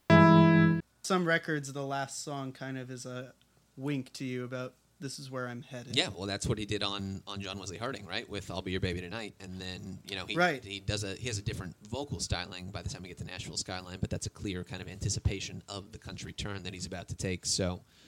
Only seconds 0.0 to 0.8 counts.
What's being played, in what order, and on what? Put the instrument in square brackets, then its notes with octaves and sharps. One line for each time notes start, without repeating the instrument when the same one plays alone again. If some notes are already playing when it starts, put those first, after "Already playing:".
[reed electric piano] G2 E3 G#3 [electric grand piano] E4